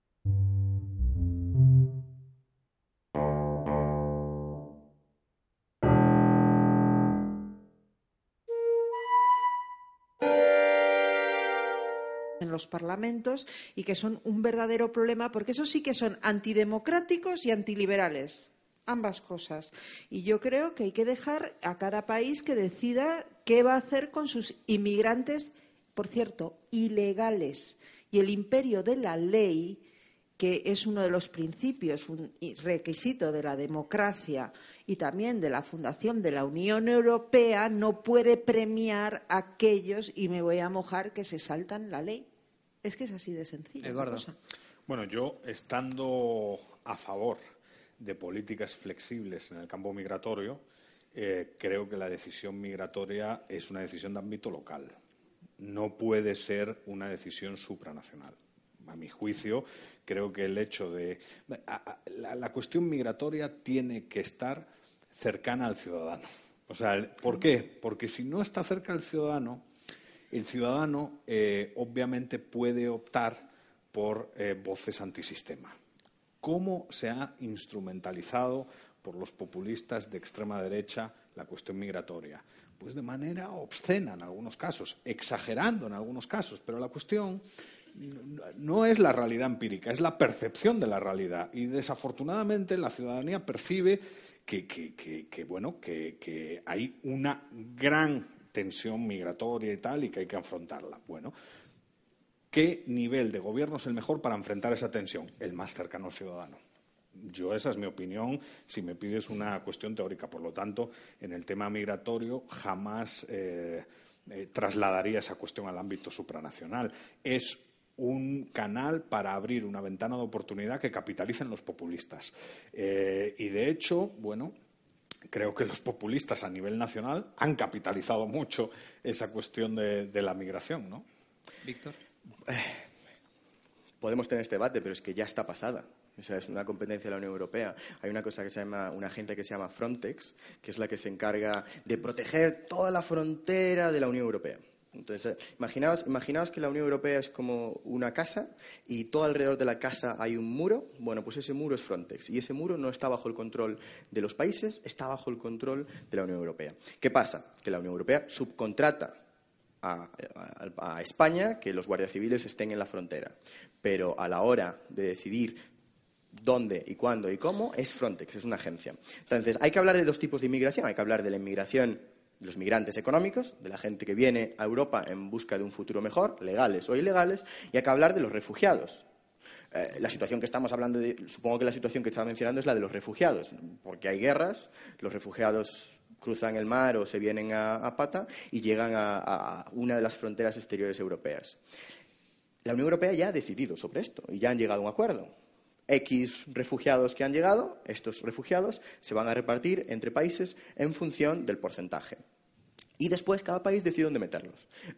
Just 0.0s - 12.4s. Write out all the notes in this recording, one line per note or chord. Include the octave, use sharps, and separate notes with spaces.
G2
B1
F2
C3
D2
D2
E1
A#4
B5
D4 G4 A#4 B4 F5 G5